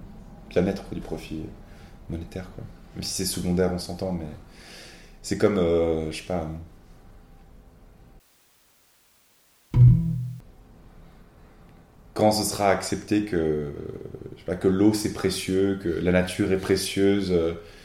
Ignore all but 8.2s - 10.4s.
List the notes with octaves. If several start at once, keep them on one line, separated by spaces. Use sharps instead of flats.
B2
D#3
E3